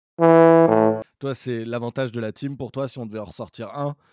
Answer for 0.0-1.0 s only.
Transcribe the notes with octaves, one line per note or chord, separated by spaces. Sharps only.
E3
A2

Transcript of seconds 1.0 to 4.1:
Toi, c'est l'avantage de la team pour toi, si on devait en ressortir un,